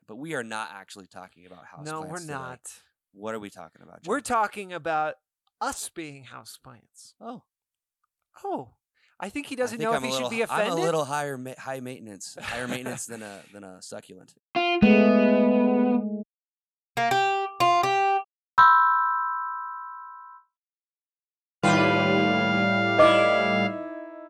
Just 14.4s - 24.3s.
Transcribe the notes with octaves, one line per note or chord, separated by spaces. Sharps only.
F4
G#3 A3 B3
A#3
G4
F4
G4
B5 C6 E6 G6
D#2 A2 G3 F4 B4 F5
D#4 E4 B4 D#5 D6